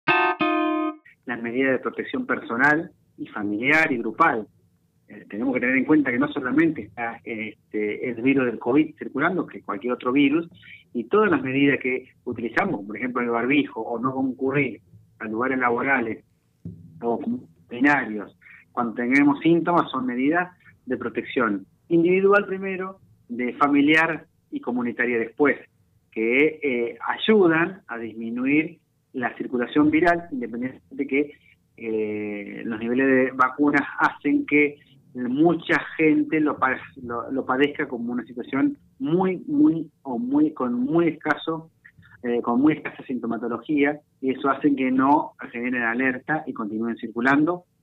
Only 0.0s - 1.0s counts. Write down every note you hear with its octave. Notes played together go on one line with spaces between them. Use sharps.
D#4 F4 F#4 A5
D#4 F4